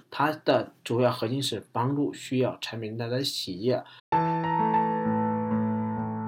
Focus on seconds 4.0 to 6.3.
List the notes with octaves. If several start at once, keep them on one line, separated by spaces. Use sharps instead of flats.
E3 A5
A#5
A3
A5
A2
A2
A2